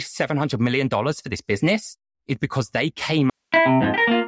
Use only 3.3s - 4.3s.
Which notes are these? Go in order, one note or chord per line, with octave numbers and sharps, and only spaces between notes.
E4
C3
F2 G#2 F3
G4 A#4
A#3 F4